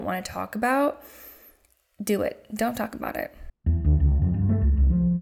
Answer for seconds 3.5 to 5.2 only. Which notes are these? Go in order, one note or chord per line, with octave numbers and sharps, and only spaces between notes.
E2
D2
C#2
F2
G2
A3
C#2
C2
F3